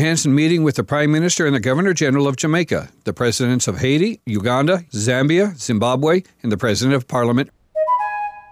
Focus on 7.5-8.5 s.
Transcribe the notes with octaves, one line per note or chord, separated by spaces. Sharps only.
D#5
B5
G#5